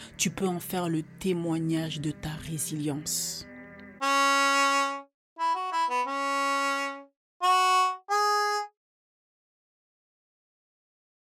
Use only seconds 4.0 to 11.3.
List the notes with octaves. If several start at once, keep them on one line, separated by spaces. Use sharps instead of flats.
C#4
E4
F#4
E4
B3
C#4
F#4
G#4